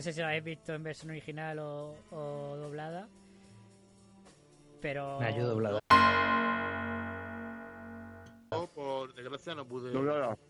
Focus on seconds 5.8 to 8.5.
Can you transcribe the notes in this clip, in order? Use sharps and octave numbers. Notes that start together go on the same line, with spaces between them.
F#1 C6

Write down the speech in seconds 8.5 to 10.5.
Yo, por desgracia, no pude Doblada.